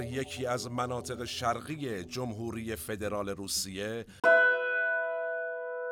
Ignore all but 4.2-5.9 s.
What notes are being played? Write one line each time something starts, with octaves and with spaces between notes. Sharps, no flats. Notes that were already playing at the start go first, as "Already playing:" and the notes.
B4 E5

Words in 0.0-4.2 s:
یکی از مناطق شرقی جمهوری فدرال روسیه